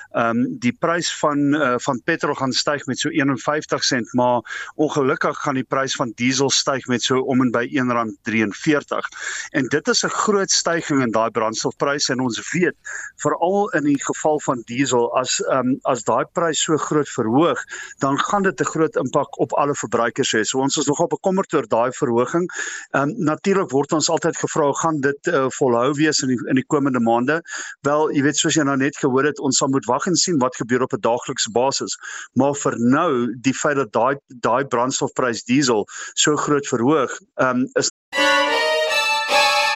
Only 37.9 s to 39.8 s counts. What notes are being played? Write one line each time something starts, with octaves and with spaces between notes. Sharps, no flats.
D4 C#5 B5
A#4 D#5
D5 A5 E6
D5 G#5 A5 C#6 D#6 E6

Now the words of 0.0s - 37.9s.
Um die prys van uh van petrol gaan styg met so 51 sent, maar ongelukkig gaan die prys van diesel styg met so om en by R1.43. En dit is 'n groot stygings in daai brandstofpryse en ons weet veral veral in die geval van diesel as um, as daai prys so groot verhoog, dan gaan dit 'n groot impak op alle verbruikers hê. So ons is nogal bekommerd oor daai verhoging. Um natuurlik word ons altyd gevra gaan dit uh, volhou wees in die in die komende maande. Wel, jy weet soos jy nou net gehoor het, ons sal moet wag en sien wat gebeur op 'n daaglikse basis. Maar vir nou, die feit dat daai daai brandstofprys diesel so groot verhoog, um is